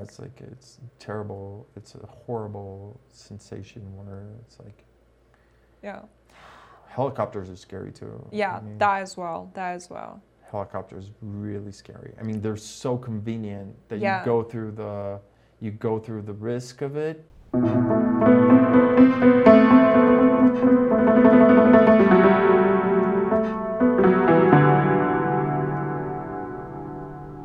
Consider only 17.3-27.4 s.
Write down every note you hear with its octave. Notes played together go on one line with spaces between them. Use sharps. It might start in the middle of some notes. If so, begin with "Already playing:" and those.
B2
A2
B2
A3
A3
B3
C4
B3
C4
B3
A3
C4
B3
B3
C4
C4
B3
C4
B3
A3
B3
A3
B3
A3
B3
A3
B3
A3
B3
A3
A3
G3
F#3
G3
A3
B3
G3
F#3
E3
D3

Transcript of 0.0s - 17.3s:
it's like it's terrible. It's a horrible sensation where it's like yeah. helicopters are scary too. Yeah, I mean, that as well. That as well. helicopters really scary. I mean, they're so convenient that Yeah. you go through the you go through the risk of it,